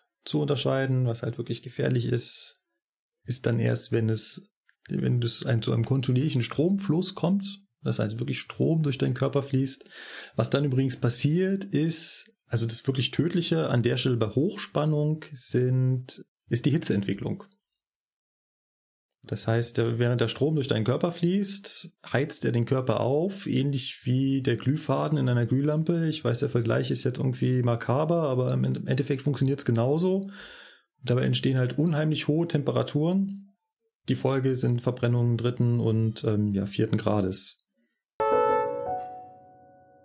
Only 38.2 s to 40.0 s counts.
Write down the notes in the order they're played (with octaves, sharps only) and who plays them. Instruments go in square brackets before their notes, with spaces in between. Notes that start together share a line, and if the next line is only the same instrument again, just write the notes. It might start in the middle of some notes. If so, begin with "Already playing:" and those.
Already playing: [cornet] A4 [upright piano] C#5
[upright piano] B4
B4
F#5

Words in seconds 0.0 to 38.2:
zu unterscheiden, was halt wirklich gefährlich ist, ist dann erst, wenn es, wenn es ein, zu einem kontinuierlichen Stromfluss kommt, das heißt wirklich Strom durch deinen Körper fließt. Was dann übrigens passiert ist, also das wirklich Tödliche an der Stelle bei Hochspannung sind ist die Hitzeentwicklung. Das heißt, während der Strom durch deinen Körper fließt, heizt er den Körper auf, ähnlich wie der Glühfaden in einer Glühlampe. Ich weiß, der Vergleich ist jetzt irgendwie makaber, aber im Endeffekt funktioniert es genauso. Dabei entstehen halt unheimlich hohe Temperaturen. Die Folge sind Verbrennungen dritten und ähm, ja, vierten Grades.